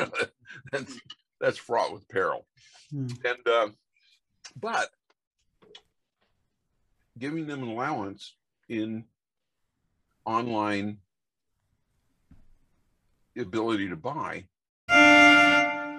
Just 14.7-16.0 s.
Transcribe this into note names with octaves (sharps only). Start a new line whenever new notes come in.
D4 F5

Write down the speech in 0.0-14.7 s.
that's, that's fraught with peril. Hmm. And, uh, but giving them an allowance in online ability to buy